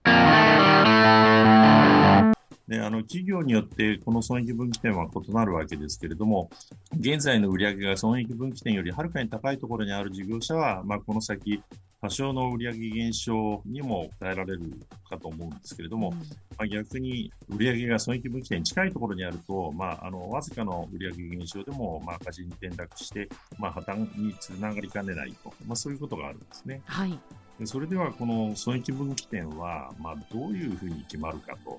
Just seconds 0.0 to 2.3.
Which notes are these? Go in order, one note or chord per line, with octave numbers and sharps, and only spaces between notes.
F2 A#3
D#3
A3
D#3
G3
D#3
A2 A3
A2
A2
A2
D3
G2
G2